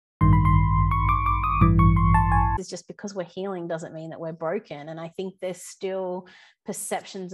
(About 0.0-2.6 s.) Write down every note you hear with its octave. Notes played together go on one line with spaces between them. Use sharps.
A1 G2 D#3 C6
B5
C6
C#6
D6
D6
D#6
A1 G2 E3 D6
C#6
C6
A5
G#5